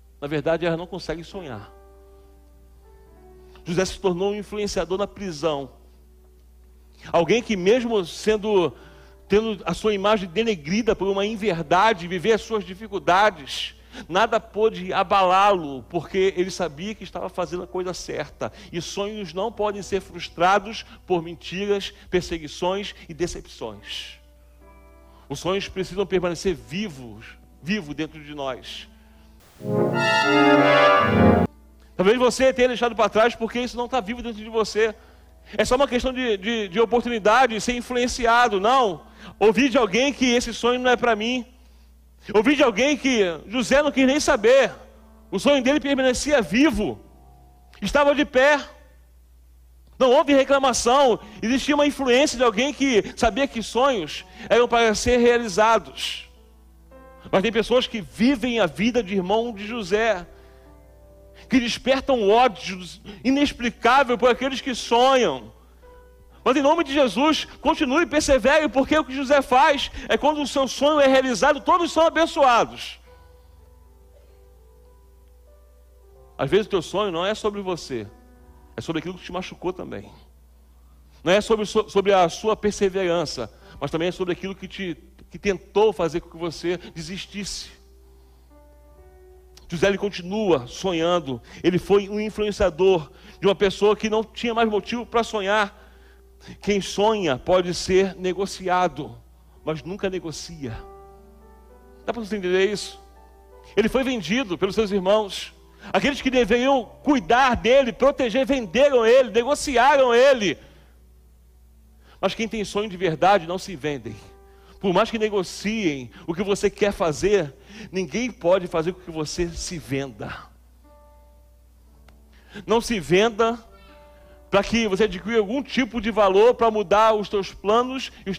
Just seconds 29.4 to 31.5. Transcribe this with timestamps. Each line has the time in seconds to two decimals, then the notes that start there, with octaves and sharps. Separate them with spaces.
29.61 A#2 C#3 F3 G#3
29.94 E5 A5 A#5 F6
30.23 C#3 D4 G#4 F5
30.56 G4 B4 C#5 D5 E5 F5
30.98 F2 G#2 C3 G#3 A#3